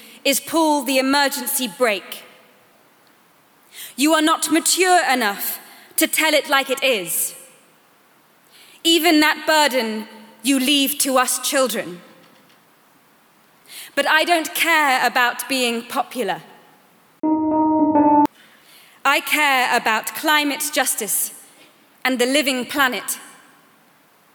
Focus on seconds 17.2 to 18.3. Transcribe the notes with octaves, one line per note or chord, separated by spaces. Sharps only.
D#4
D#4
D4
D4